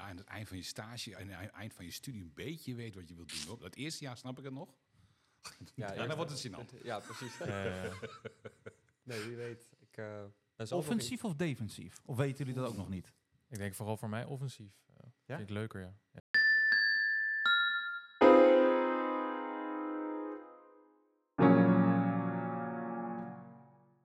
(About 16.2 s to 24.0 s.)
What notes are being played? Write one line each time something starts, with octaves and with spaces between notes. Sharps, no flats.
A6
G#6
F6
C4 D#4 F4 G#4 B4
A#2 C#3 F3 F#3 A#3 C#4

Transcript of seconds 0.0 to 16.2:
aan het eind van je stage, aan het eind van je studie een beetje weet wat je wilt doen. Het eerste jaar snap ik het nog. Ja, dan wordt het gênant. Ja, precies. Nee, wie weet. Ik Offensief of defensief? Of weten jullie dat ook nog niet? ik denk vooral voor mij offensief. eh, Vind ik leuker, ja. Ja,